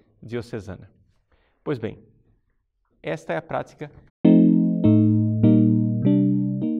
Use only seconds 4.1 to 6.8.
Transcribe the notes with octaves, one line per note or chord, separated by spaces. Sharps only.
F3 A3 C4 D#4
A2 A3 D#4
A#2 G3 A#3 D#4
C3 G3 D4
A#3 D#4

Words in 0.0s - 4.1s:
diocesana. Pois bem, esta é a prática